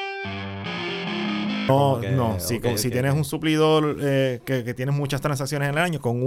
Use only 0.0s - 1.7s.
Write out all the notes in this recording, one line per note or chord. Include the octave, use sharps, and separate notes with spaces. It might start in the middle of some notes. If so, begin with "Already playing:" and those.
Already playing: G4
G2
F3 G#4
F4
G4
G#3 F4
D#4
C4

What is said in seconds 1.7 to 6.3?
No, no. si, si tienes un suplidor eh, que, que, tienes muchas transacciones en el año, con